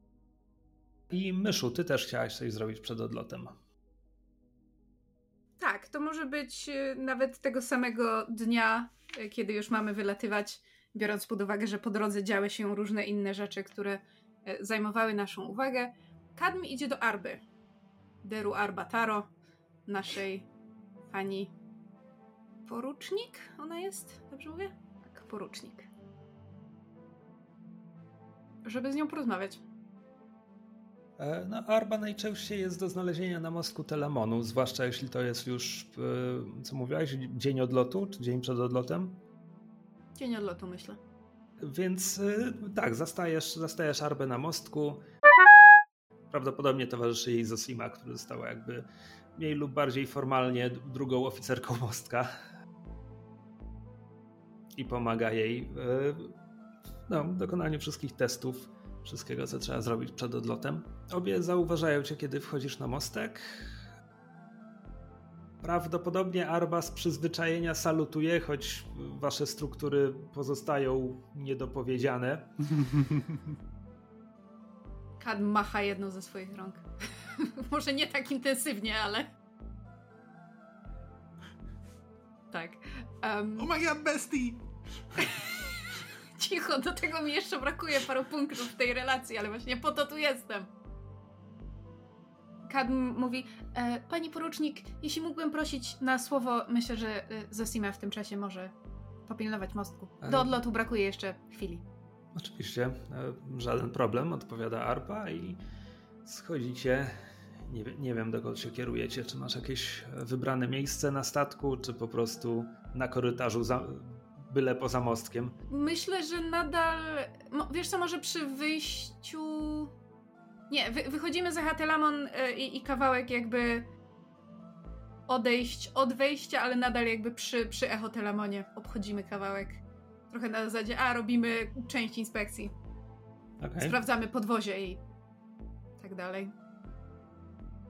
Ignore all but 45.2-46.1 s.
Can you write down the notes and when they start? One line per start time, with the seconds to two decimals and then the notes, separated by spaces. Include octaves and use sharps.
45.24 D5
45.32 B5
45.39 F#4
45.46 G#5